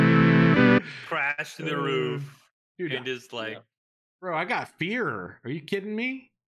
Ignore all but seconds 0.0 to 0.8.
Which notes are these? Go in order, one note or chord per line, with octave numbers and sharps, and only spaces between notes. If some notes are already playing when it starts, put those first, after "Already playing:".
Already playing: C3 E3 A3
B2 G3 B3 D4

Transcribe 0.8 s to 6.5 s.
crash to the roof, Dude, and just like bro, I got fear. Are you kidding me?